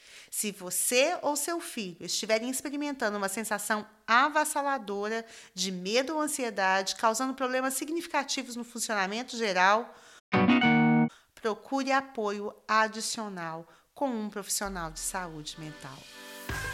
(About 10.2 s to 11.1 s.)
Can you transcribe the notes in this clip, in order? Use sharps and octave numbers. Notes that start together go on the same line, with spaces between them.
G2 B2 F#3 G3 B3
B3 C#4 D#4 F#4 D#5 F5
D#3 A#3 F#5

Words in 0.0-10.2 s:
Se você ou seu filho estiverem experimentando uma sensação avassaladora de medo ou ansiedade, causando problemas significativos no funcionamento geral,